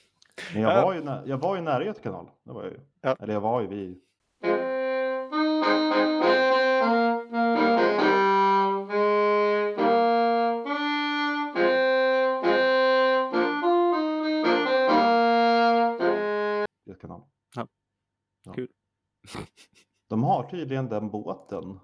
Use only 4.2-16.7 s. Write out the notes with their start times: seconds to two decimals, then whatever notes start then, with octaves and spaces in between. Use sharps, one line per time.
4.43 F3 G#3 C4
5.32 D#4
5.62 G#3 C4 D#4
5.91 G#3 C4 D#4
6.21 F3 G#3 C4
6.51 C4
6.81 A#3
7.32 A#3
7.55 D#3 G3 A#3
7.76 C3 F3 G#3
7.98 C3 D#3 G3
8.88 G#3
9.77 D#3 G3 A#3
10.66 D4
11.55 F3 G#3 C4
12.43 F3 G#3 C4
13.32 F3 A#3 D4
13.62 F4
13.92 D#4
14.21 D#4
14.44 F3 A#3 D4
14.65 C4
14.88 D#3 G3 A#3
15.99 C3 F3 G#3